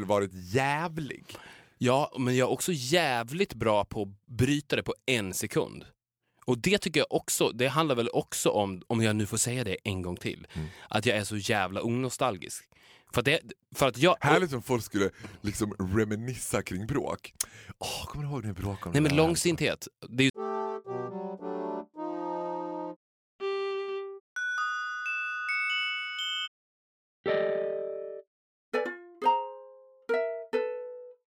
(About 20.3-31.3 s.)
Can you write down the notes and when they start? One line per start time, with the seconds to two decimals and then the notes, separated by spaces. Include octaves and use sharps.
20.37 A3 G4 A4
20.87 B2 F#3 G4
21.08 F#3 G3
21.40 F#3 G3 A3 D4
21.96 F3 D#4
23.41 G4
24.36 F#6
24.58 D#6
25.06 E7
25.49 C#7
25.70 F#7
26.19 G7
27.26 G4 A4 D5 D#5
28.73 A4 B4 D5 G#5
28.85 F4
29.22 G#4 C5 A#5
30.09 A#4 E5
30.53 A4 B4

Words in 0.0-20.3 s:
varit jävlig? Ja, men jag är också jävligt bra på att bryta det på en sekund. Och det tycker jag också, det handlar väl också om, om jag nu får säga det en gång till, Mm. att jag är så jävla onostalgisk. För att, det, för att jag... Härligt om folk skulle liksom reminissa kring bråk. Åh, kommer du ihåg när vi bråkade om Nej det men långsinthet, det är ju